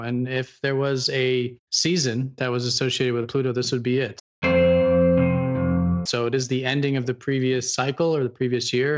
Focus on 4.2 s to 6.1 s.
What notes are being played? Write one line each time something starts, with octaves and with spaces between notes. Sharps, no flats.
F2 C4 C5
F2
C3
F2